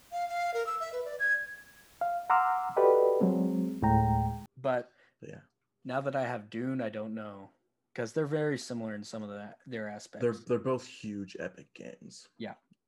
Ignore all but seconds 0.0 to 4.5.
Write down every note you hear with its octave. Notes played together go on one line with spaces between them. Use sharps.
F5
F5
A#4
E6
E5
B4
D5
G#6
F5
F#5 A#5 C6 D6 E6 F6
F#4 G4 A4 B4 D5 D#5
F#3 G#3 C4
D2 A2 G#3 G5 A#5